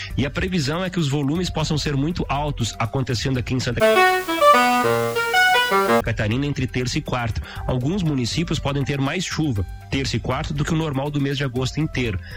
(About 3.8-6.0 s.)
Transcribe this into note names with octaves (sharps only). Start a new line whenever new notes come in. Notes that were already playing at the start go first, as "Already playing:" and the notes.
A3
F#4
E4
D5
B3
A#2
A#4
F#5
B4
G3
A#2